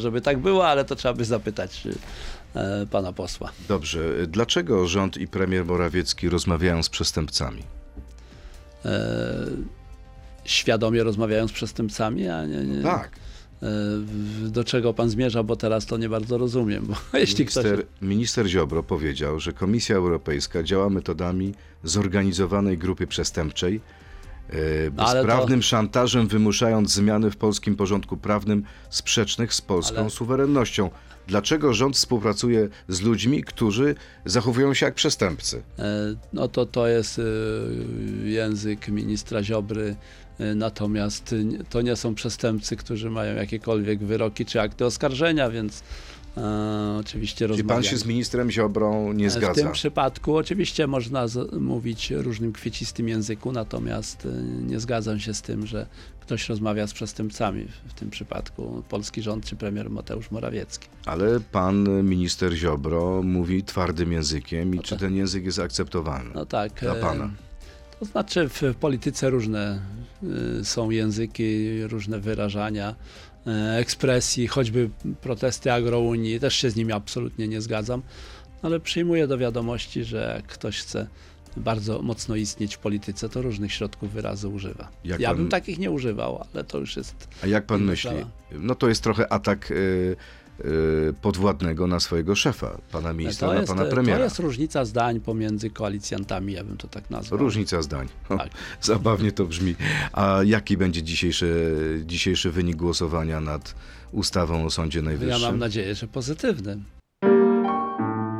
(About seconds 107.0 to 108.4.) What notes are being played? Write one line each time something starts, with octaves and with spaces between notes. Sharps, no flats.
G3 A#3
G5 C#6
A2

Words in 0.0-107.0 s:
żeby tak było, ale to trzeba by zapytać e, pana posła. Dobrze. Dlaczego rząd i premier Morawiecki rozmawiają z przestępcami? E, świadomie rozmawiają z przestępcami, a nie, nie, Tak. W- do czego pan zmierza, bo teraz to nie bardzo rozumiem. Jeśli ktoś... Minister, minister Ziobro powiedział, że Komisja Europejska działa metodami zorganizowanej grupy przestępczej, e, Ale to- bezprawnym szantażem wymuszając zmiany w polskim porządku prawnym sprzecznych z polską Ale- suwerennością. Dlaczego rząd współpracuje z ludźmi, którzy zachowują się jak przestępcy? E, No to to jest e, język ministra Ziobry, e, natomiast nie- to nie są przestępcy, którzy mają jakiekolwiek wyroki czy akty oskarżenia, więc e, oczywiście Czy pan rozmawiamy. się z ministrem Ziobrą nie W zgadza? tym przypadku oczywiście można z, mówić różnym kwiecistym języku, natomiast e, nie zgadzam się z tym, że ktoś rozmawia z przestępcami. W, w tym przypadku polski rząd czy premier Mateusz Morawiecki. Ale pan minister Ziobro mówi twardym językiem i No czy tak. ten język jest akceptowalny? No tak. Dla e, pana. To znaczy w polityce różne y, są języki, różne wyrażania, e, ekspresji, choćby protesty agrounii, też się z nimi absolutnie nie zgadzam, ale przyjmuję do wiadomości, że jak ktoś chce bardzo mocno istnieć w polityce, to różnych środków wyrazu używa. Jak ja pan- bym takich nie używał, ale to już jest... A jak pan myśli? sprawa. No to jest trochę atak y, y, podwładnego na swojego szefa, pana ministra, to, na jest, pana to premiera. jest różnica zdań pomiędzy koalicjantami, ja bym to tak nazwał. Różnica zdań. Tak. Zabawnie to brzmi. A jaki będzie dzisiejszy, dzisiejszy wynik głosowania nad ustawą o Sądzie Ja Najwyższym? mam nadzieję, że pozytywny.